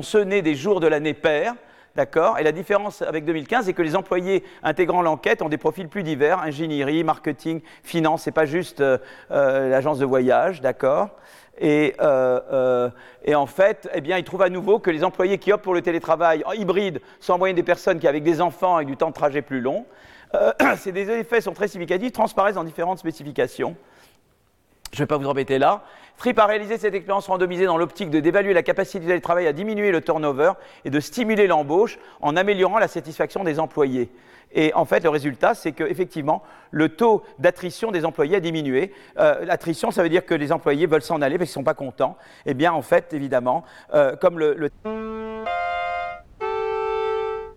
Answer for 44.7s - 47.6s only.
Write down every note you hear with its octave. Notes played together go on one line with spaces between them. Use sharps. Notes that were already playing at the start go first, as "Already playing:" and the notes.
A3
C5 D#5 F5
G4 A4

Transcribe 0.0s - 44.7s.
sonnés des jours de l'année paire. D'accord Et la différence avec 2015 c'est que les employés intégrant l'enquête ont des profils plus divers, ingénierie, marketing, finance, c'est pas juste euh, euh, l'agence de voyage, d'accord et, euh, et, en fait, eh bien, ils trouvent à nouveau que les employés qui optent pour le télétravail en hybride sont en moyenne des personnes qui, avec des enfants et du temps de trajet plus long. ces effets sont très significatifs, transparaissent dans différentes spécifications. Je ne vais pas vous embêter là. Fripp a réalisé cette expérience randomisée dans l'optique de d'évaluer la capacité du travail à diminuer le turnover et de stimuler l'embauche en améliorant la satisfaction des employés. Et en fait, le résultat, c'est qu'effectivement, le taux d'attrition des employés a diminué. Euh, l'attrition, ça veut dire que les employés veulent s'en aller parce qu'ils ne sont pas contents. Eh bien, en fait, évidemment, euh, comme le,